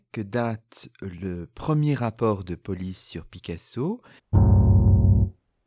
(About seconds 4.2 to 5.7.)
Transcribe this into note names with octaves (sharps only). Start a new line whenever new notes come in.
G1 C2 F#2 A2